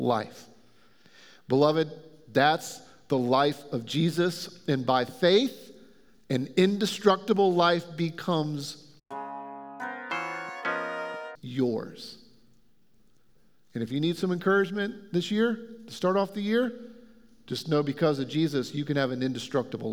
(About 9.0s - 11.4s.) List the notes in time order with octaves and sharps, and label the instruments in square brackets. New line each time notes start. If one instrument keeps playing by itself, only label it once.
[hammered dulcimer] C#3 G#3
B3 A#4 C5
[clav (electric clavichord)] E3 C5 [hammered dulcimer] F4 [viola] C#5
[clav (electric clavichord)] F3 B3 C#4 [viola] A#4 [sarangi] D#5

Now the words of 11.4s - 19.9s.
yours. And if you need some encouragement this year, to start off the year, just know because of Jesus, you can have an indestructible